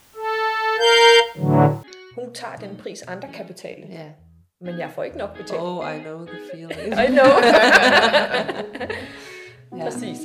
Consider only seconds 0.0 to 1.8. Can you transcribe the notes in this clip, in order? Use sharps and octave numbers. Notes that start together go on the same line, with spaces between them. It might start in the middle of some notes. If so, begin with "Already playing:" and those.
A4
A#4 F5 G6
A2 D3 E3 F#3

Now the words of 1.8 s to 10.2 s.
Hun tager den pris, andre kan betale. Ja. Men jeg får ikke nok betalt. Oh, I know the feeling. I know. Præcis.